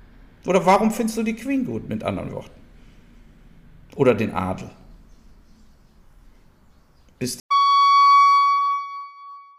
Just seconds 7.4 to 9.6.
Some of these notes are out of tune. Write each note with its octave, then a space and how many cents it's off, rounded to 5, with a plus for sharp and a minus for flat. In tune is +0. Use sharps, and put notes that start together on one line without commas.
C#6 +25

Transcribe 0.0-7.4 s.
Oder warum findest du die Queen gut, mit anderen Worten? Oder den Adel? Bist